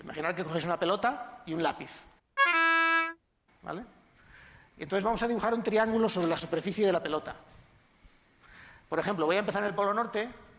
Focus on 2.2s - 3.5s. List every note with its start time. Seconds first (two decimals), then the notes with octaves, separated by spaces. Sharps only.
2.38 C#5
2.45 F4
2.53 E4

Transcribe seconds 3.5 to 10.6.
¿vale? Entonces vamos a dibujar un triángulo sobre la superficie de la pelota. Por ejemplo, voy a empezar en el polo norte